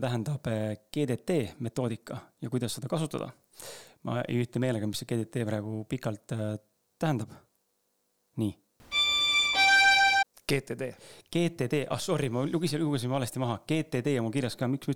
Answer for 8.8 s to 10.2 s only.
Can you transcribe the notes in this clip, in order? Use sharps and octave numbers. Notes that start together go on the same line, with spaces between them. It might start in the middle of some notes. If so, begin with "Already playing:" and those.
D6
G5